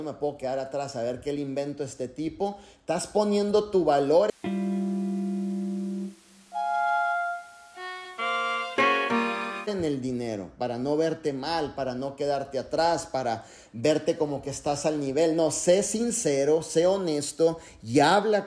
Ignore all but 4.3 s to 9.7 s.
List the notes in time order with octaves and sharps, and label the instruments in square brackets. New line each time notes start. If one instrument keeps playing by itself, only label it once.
[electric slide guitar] G3 E4 F4
[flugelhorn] F5 [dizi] G#5
[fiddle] F#4
[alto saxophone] A#3 [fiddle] C5 F5
[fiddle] A#3 F#4 [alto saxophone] C#4 [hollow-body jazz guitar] G#4 C5
[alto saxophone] G3 [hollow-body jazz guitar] A#3 [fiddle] F4 D#6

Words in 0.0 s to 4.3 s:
me puedo quedar atrás a ver qué le invento a este tipo. Estás poniendo tu valor